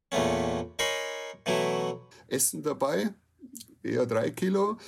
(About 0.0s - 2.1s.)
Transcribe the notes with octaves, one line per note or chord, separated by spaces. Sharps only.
E2 A#2 A3 B3 C#4
D#4 A#4 C#5 G#5 B5 C6
B2 E3 F#3 A3 E4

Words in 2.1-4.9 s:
äh, Essen dabei, eher drei Kilo.